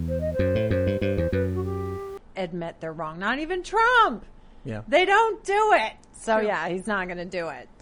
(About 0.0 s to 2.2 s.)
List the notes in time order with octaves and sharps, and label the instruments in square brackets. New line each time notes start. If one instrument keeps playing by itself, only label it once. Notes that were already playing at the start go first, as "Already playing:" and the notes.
Already playing: [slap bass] E2
[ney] C5
D#5
C5
[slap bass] F#2
A2
[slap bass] F#2 [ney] C5
[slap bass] G2
[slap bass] G2 [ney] C5
[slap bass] E2 [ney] C5
[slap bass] F#2 [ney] B4
[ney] F#4
G4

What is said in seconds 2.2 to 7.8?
admit they're wrong. Not even Trump. Yeah. They don't do it. So yeah, he's not going to do it.